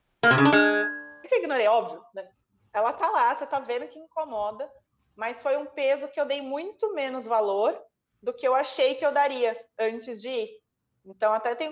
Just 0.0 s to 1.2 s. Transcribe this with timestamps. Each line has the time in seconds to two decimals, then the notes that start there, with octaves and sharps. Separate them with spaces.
0.23 A#3
0.31 C3
0.38 C#3
0.45 D4
0.53 G#3